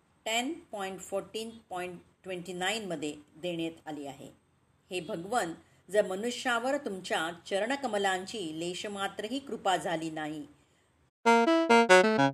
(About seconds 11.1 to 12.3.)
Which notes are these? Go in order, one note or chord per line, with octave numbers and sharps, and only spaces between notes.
A#3
E4
A#3
F#3
A3
C#3